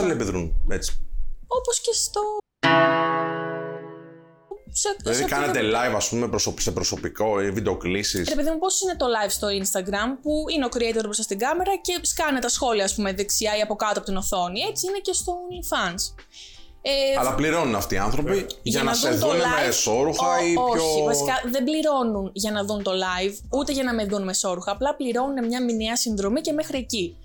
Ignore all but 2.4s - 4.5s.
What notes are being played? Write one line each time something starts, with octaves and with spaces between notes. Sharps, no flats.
C#3 E3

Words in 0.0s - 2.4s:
αλληλεπιδρούν έτσι; Όπως και στο.